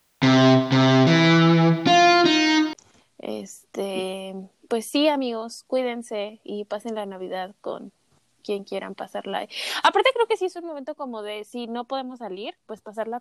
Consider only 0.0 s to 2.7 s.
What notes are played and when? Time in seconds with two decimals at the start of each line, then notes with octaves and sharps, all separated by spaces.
0.23 C3
0.72 C3
1.07 E3
1.87 F4
2.25 D#4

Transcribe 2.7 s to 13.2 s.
Este, pues sí, amigos, cuídense y pasen la Navidad con quien quieran pasarla. Aparte creo que sí es un momento como de si no podemos salir, pues pasarla